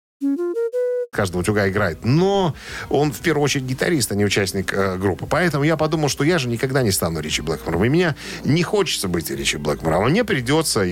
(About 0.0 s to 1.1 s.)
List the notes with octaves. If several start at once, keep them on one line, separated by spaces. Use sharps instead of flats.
C#4
F4
A#4
B4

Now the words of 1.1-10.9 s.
каждого утюга играет, но он в первую очередь гитарист, а не участник э, группы. Поэтому я подумал, что я же никогда не стану Ричи Блэкмором. И меня не хочется быть Ричи Блэкмором. А мне придется